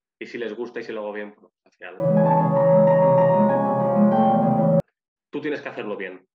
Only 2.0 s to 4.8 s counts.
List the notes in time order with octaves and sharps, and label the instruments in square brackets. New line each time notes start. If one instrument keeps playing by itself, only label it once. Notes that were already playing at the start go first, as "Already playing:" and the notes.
Already playing: [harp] C#3 E3 F#5
G#3
G#5
C#4 A5
C#3
E3 A#5
G#3
C#4 A#5
C3
F3 A#5
G#3
C#4 G#5
C3
F3
G#3
A3 G5
E2
C#3
E3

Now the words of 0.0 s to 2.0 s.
y si les gusta y si lo hago bien, pues,